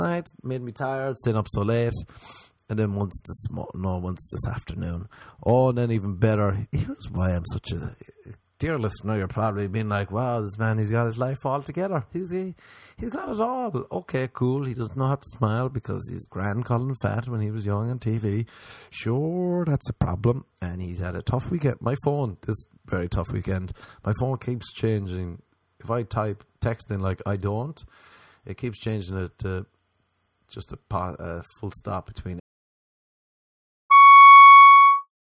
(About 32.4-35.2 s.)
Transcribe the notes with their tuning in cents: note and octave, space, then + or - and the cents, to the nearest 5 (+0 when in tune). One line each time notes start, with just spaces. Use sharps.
C#6 +5